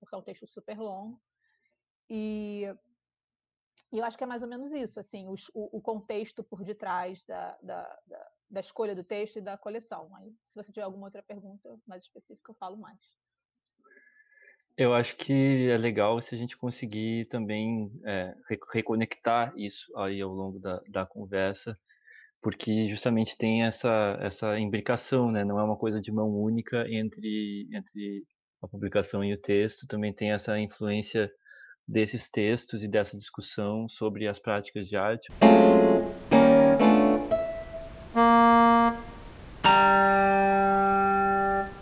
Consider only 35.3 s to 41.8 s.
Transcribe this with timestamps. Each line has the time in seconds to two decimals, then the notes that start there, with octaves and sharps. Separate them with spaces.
35.41 F#3 G#3 A3 C4 C#4 F4
36.31 D#3 G3 A#3 C#4
36.79 A3 B3 C#4 D4 F4
37.31 E5
38.16 A#3
39.65 G3 A#5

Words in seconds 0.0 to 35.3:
porque é um texto super longo. E, e eu acho que é mais ou menos isso, assim, o, o contexto por detrás da, da, da, da escolha do texto e da coleção. Aí, se você tiver alguma outra pergunta mais específica, eu falo mais. Eu acho que é legal se a gente conseguir também é, reconectar isso aí ao longo da, da conversa, porque justamente tem essa, essa imbricação, né? Não é uma coisa de mão única entre, entre a publicação e o texto, também tem essa influência desses textos e dessa discussão sobre as práticas de arte.